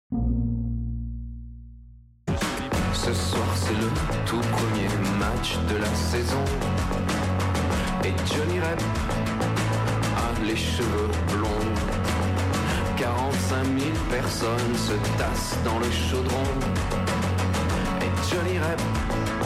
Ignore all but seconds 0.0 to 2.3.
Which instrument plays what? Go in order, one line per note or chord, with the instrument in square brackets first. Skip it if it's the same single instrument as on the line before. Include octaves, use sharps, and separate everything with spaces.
[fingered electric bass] A#1 A#3 B3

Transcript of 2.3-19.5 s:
Ce soir c'est le tout premier match de la saison. Et Johnny Rep a les cheveux blonds. 45 000 personnes se tassent dans le chaudron. Et Johnny Rep